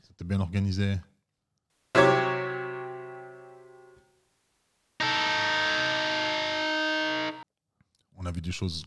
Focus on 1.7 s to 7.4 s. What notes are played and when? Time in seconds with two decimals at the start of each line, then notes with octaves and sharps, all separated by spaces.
1.95 C3 F#3 G4 C#5 D6
5.01 D#4 A4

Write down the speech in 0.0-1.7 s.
C'était bien organisé.